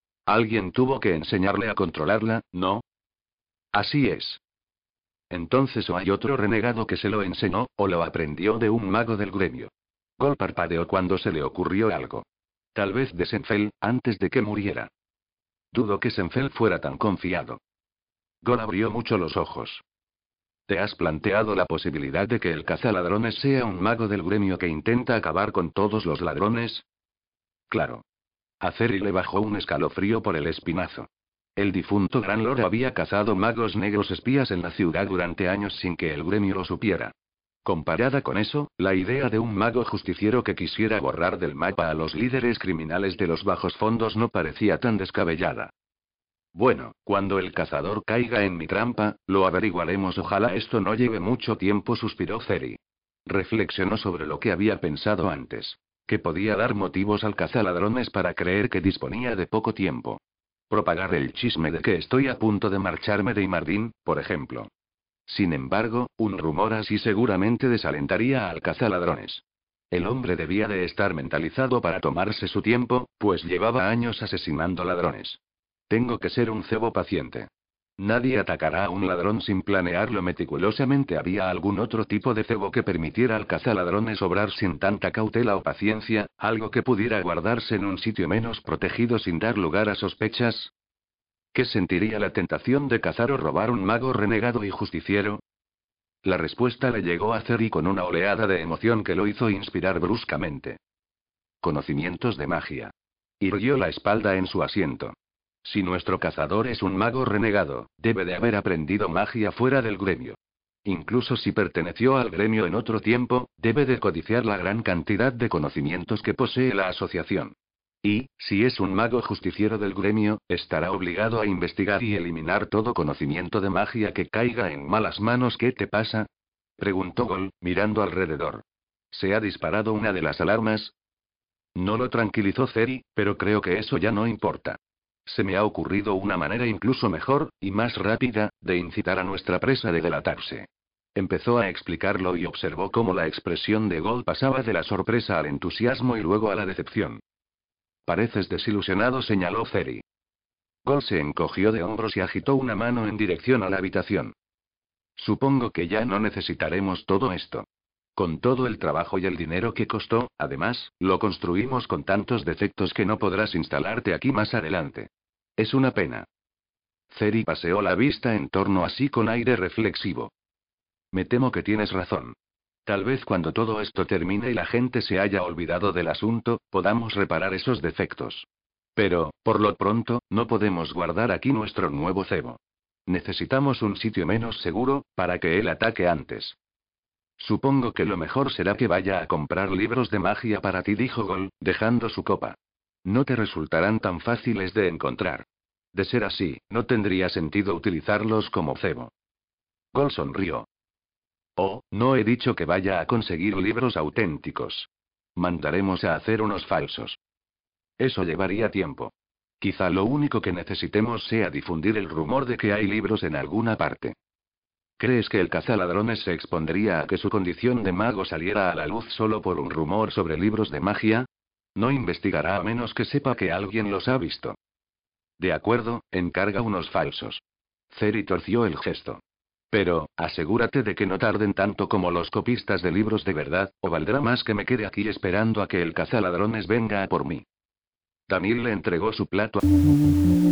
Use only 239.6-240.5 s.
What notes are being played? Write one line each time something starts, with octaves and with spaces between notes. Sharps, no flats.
F2 D4
D3
F2
F3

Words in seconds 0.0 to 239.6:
Alguien tuvo que enseñarle a controlarla, ¿no? Así es. Entonces o hay otro renegado que se lo enseñó, o lo aprendió de un mago del gremio. Gol parpadeó cuando se le ocurrió algo. Tal vez de Senfel, antes de que muriera. Dudo que Senfel fuera tan confiado. Gol abrió mucho los ojos. ¿Te has planteado la posibilidad de que el cazaladrones sea un mago del gremio que intenta acabar con todos los ladrones? Claro. A le bajó un escalofrío por el espinazo. El difunto Gran Lord había cazado magos negros espías en la ciudad durante años sin que el gremio lo supiera. Comparada con eso, la idea de un mago justiciero que quisiera borrar del mapa a los líderes criminales de los bajos fondos no parecía tan descabellada. Bueno, cuando el cazador caiga en mi trampa, lo averiguaremos. Ojalá esto no lleve mucho tiempo, suspiró Ceri. Reflexionó sobre lo que había pensado antes que podía dar motivos al cazaladrones para creer que disponía de poco tiempo. Propagar el chisme de que estoy a punto de marcharme de Imardín, por ejemplo. Sin embargo, un rumor así seguramente desalentaría al cazaladrones. El hombre debía de estar mentalizado para tomarse su tiempo, pues llevaba años asesinando ladrones. Tengo que ser un cebo paciente. Nadie atacará a un ladrón sin planearlo meticulosamente. ¿Había algún otro tipo de cebo que permitiera al cazaladrones obrar sin tanta cautela o paciencia, algo que pudiera guardarse en un sitio menos protegido sin dar lugar a sospechas? ¿Qué sentiría la tentación de cazar o robar un mago renegado y justiciero? La respuesta le llegó a Ceri con una oleada de emoción que lo hizo inspirar bruscamente. Conocimientos de magia. Irguió la espalda en su asiento. Si nuestro cazador es un mago renegado, debe de haber aprendido magia fuera del gremio. Incluso si perteneció al gremio en otro tiempo, debe de codiciar la gran cantidad de conocimientos que posee la asociación. Y, si es un mago justiciero del gremio, estará obligado a investigar y eliminar todo conocimiento de magia que caiga en malas manos. ¿Qué te pasa? preguntó Gol, mirando alrededor. ¿Se ha disparado una de las alarmas? No lo tranquilizó Ceri, pero creo que eso ya no importa. Se me ha ocurrido una manera incluso mejor, y más rápida, de incitar a nuestra presa de delatarse. Empezó a explicarlo y observó cómo la expresión de Gold pasaba de la sorpresa al entusiasmo y luego a la decepción. Pareces desilusionado, señaló Ceri. Gold se encogió de hombros y agitó una mano en dirección a la habitación. Supongo que ya no necesitaremos todo esto. Con todo el trabajo y el dinero que costó, además, lo construimos con tantos defectos que no podrás instalarte aquí más adelante. Es una pena. Ceri paseó la vista en torno a sí con aire reflexivo. Me temo que tienes razón. Tal vez cuando todo esto termine y la gente se haya olvidado del asunto, podamos reparar esos defectos. Pero, por lo pronto, no podemos guardar aquí nuestro nuevo cebo. Necesitamos un sitio menos seguro, para que él ataque antes. Supongo que lo mejor será que vaya a comprar libros de magia para ti, dijo Gol, dejando su copa. No te resultarán tan fáciles de encontrar. De ser así, no tendría sentido utilizarlos como cebo. Gol sonrió. Oh, no he dicho que vaya a conseguir libros auténticos. Mandaremos a hacer unos falsos. Eso llevaría tiempo. Quizá lo único que necesitemos sea difundir el rumor de que hay libros en alguna parte. ¿Crees que el cazaladrones se expondría a que su condición de mago saliera a la luz solo por un rumor sobre libros de magia? No investigará a menos que sepa que alguien los ha visto. De acuerdo, encarga unos falsos. Ceri torció el gesto. Pero, asegúrate de que no tarden tanto como los copistas de libros de verdad, o valdrá más que me quede aquí esperando a que el cazaladrones venga a por mí. Tamil le entregó su plato